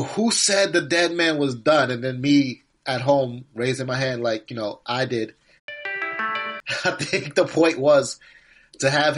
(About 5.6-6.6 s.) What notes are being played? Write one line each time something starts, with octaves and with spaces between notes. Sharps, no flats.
D5
G4
E4
A3
D5